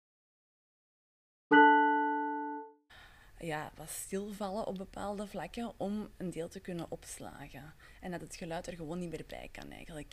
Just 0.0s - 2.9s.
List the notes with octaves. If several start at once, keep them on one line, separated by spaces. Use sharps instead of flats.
D4 A4 A5 F#6 B6 F#7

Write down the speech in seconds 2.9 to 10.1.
ja, wat stilvallen op bepaalde vlakken om een deel te kunnen opslagen. En dat het geluid er gewoon niet meer bij kan eigenlijk.